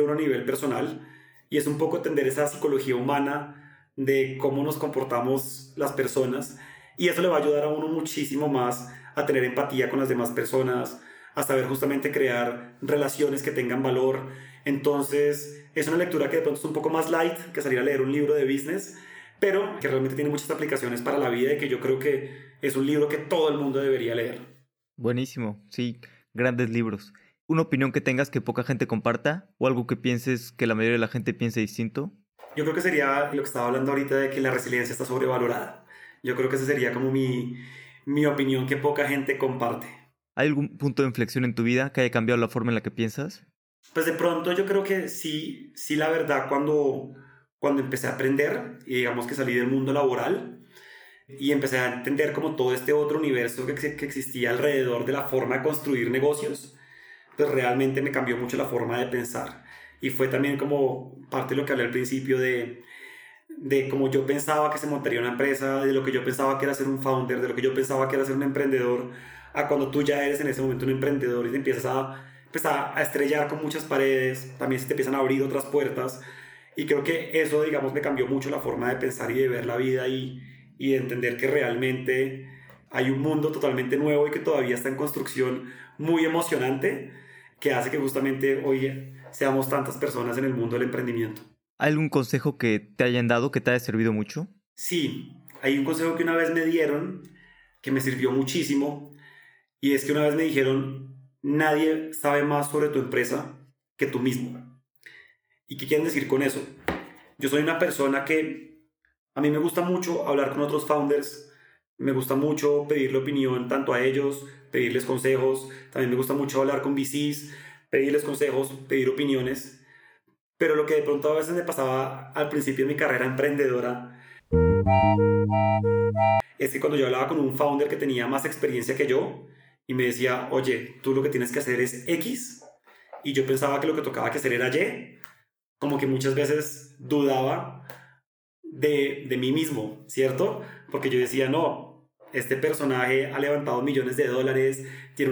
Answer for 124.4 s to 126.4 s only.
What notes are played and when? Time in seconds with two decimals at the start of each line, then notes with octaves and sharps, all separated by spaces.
124.53 E2 A#4
124.70 G2
124.86 G2 E5 G5 A#5
125.03 G#2
125.18 A#4
125.51 E5 G5 A#5
125.83 A#4
126.16 E5 G5 A#5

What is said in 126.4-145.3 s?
es que cuando yo hablaba con un founder que tenía más experiencia que yo y me decía, oye, tú lo que tienes que hacer es X, y yo pensaba que lo que tocaba que hacer era Y, como que muchas veces dudaba de, de mí mismo, ¿cierto? Porque yo decía, no, este personaje ha levantado millones de dólares, tiene